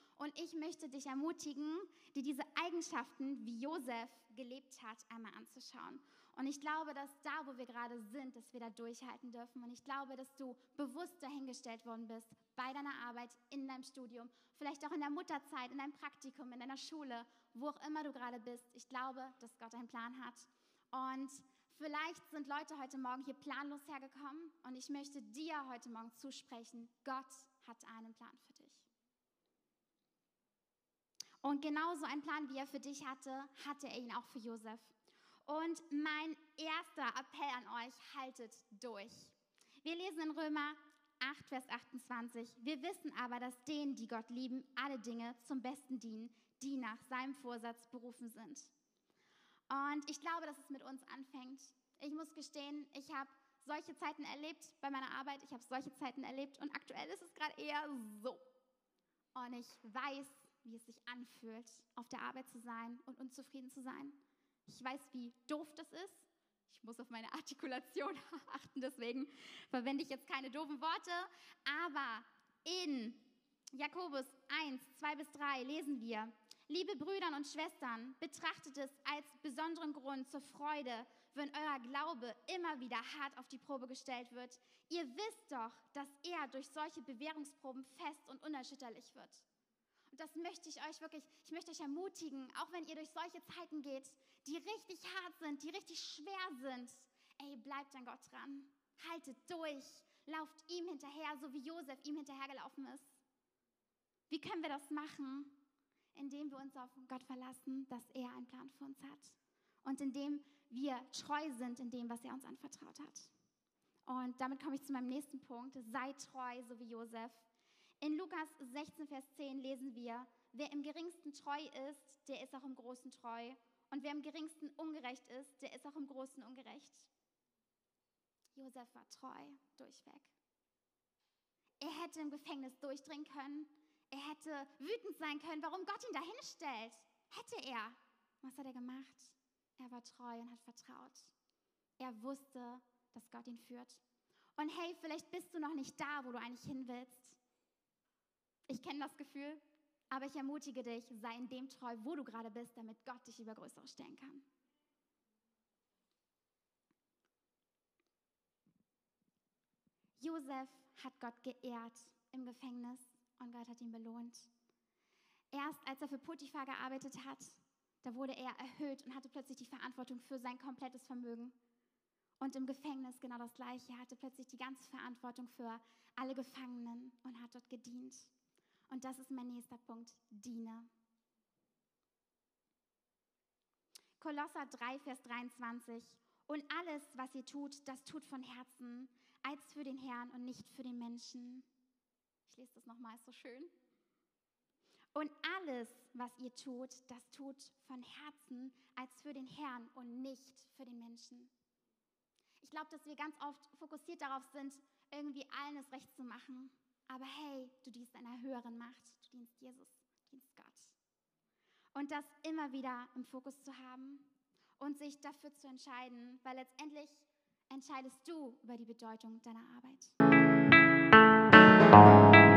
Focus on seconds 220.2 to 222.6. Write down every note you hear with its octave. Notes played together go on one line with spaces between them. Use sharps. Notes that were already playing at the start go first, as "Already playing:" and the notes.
Already playing: C#3 E3 A3
E4
E4
A3
D#3 F#3 A3
E3 G#3
G#2
C#3 E3
E4